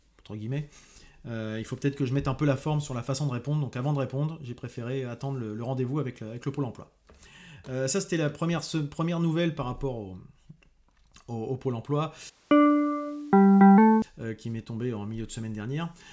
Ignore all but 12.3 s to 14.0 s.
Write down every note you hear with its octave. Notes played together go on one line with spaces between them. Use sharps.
D4
G3
G3
A3